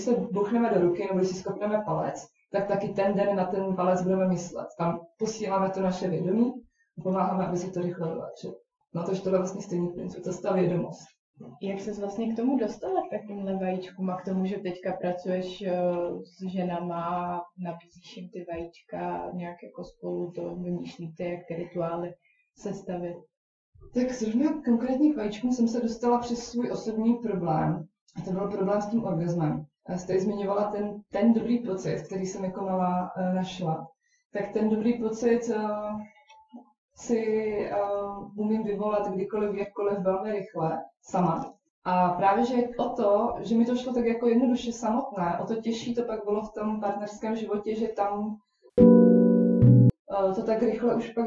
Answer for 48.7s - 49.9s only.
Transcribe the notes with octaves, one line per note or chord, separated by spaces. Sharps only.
F#3 A#3 D4 G4 B4
B2 G3 C#4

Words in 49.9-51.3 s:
uh, to tak rychle už pak